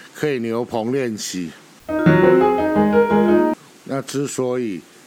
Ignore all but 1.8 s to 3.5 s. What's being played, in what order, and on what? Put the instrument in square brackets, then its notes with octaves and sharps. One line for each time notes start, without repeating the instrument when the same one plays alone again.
[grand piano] D#4
[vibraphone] F4
[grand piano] F#3 [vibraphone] F#4
[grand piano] C4
G#4
D#4
G#3
A#4
[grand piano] G#3 [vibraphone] F4
[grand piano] D#4
[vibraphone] A#3